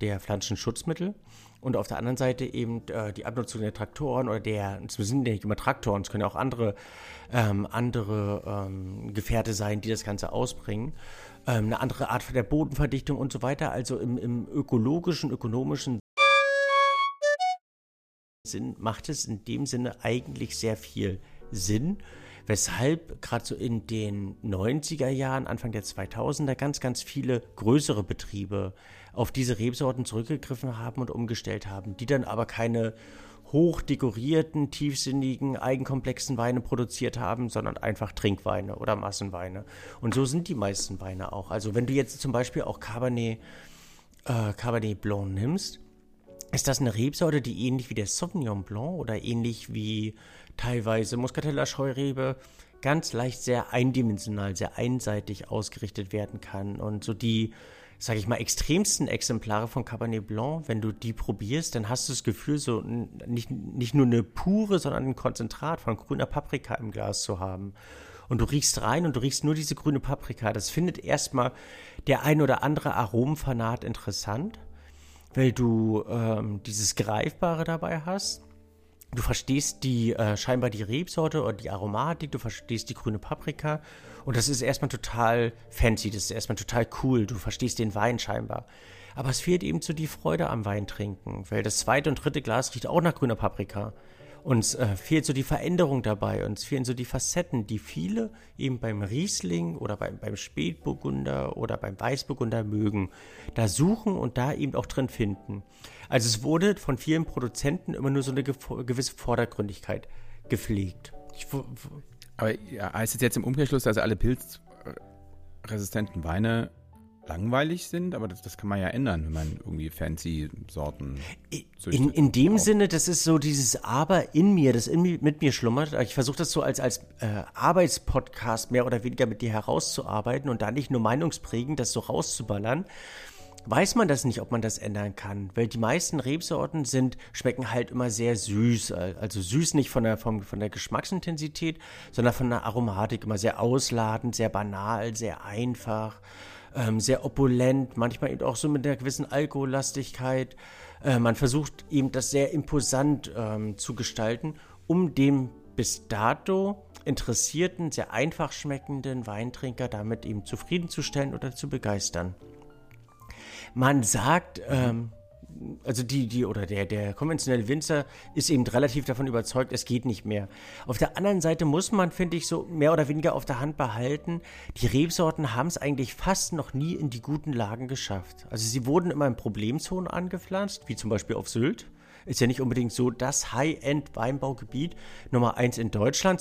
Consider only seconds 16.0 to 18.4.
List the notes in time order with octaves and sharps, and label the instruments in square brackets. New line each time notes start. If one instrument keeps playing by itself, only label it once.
[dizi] C#5 [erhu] D6
[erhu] C#6
[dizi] D5
F#5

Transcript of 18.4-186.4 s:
Sinn macht es in dem Sinne eigentlich sehr viel Sinn, weshalb gerade so in den 90er Jahren, Anfang der 2000er ganz, ganz viele größere Betriebe auf diese Rebsorten zurückgegriffen haben und umgestellt haben, die dann aber keine hochdekorierten, tiefsinnigen, eigenkomplexen Weine produziert haben, sondern einfach Trinkweine oder Massenweine. Und so sind die meisten Weine auch. Also wenn du jetzt zum Beispiel auch Cabernet, äh, Cabernet Blanc nimmst, ist das eine Rebsorte, die ähnlich wie der Sauvignon Blanc oder ähnlich wie teilweise Muscatella Scheurebe ganz leicht sehr eindimensional, sehr einseitig ausgerichtet werden kann und so die sage ich mal, extremsten Exemplare von Cabernet Blanc, wenn du die probierst, dann hast du das Gefühl, so nicht, nicht nur eine pure, sondern ein Konzentrat von grüner Paprika im Glas zu haben. Und du riechst rein und du riechst nur diese grüne Paprika. Das findet erstmal der ein oder andere Aromenfanat interessant, weil du ähm, dieses Greifbare dabei hast. Du verstehst die äh, scheinbar die Rebsorte oder die Aromatik, du verstehst die grüne Paprika und das ist erstmal total fancy, das ist erstmal total cool. Du verstehst den Wein scheinbar. Aber es fehlt eben so die Freude am Wein trinken, weil das zweite und dritte Glas riecht auch nach grüner Paprika. Uns äh, fehlt so die Veränderung dabei, uns fehlen so die Facetten, die viele eben beim Riesling oder beim, beim Spätburgunder oder beim Weißburgunder mögen. Da suchen und da eben auch drin finden. Also es wurde von vielen Produzenten immer nur so eine gewisse Vordergründigkeit gepflegt. Ich, Aber ja, heißt es jetzt im Umkehrschluss, dass alle pilzresistenten Weine langweilig sind, aber das, das kann man ja ändern, wenn man irgendwie fancy Sorten In, in dem Sinne, das ist so dieses Aber in mir, das in, mit mir schlummert. Ich versuche das so als, als äh, Arbeitspodcast mehr oder weniger mit dir herauszuarbeiten und da nicht nur meinungsprägend das so rauszuballern. Weiß man das nicht, ob man das ändern kann, weil die meisten Rebsorten sind, schmecken halt immer sehr süß, also süß nicht von der, von, von der Geschmacksintensität, sondern von der Aromatik, immer sehr ausladend, sehr banal, sehr einfach ähm, sehr opulent, manchmal eben auch so mit einer gewissen Alkohollastigkeit. Äh, man versucht eben das sehr imposant ähm, zu gestalten, um dem bis dato interessierten, sehr einfach schmeckenden Weintrinker damit eben zufriedenzustellen oder zu begeistern. Man sagt, ähm, also die, die, oder der, der konventionelle Winzer ist eben relativ davon überzeugt, es geht nicht mehr. Auf der anderen Seite muss man, finde ich, so mehr oder weniger auf der Hand behalten, die Rebsorten haben es eigentlich fast noch nie in die guten Lagen geschafft. Also sie wurden immer in Problemzonen angepflanzt, wie zum Beispiel auf Sylt. Ist ja nicht unbedingt so das High-End-Weinbaugebiet Nummer eins in Deutschland,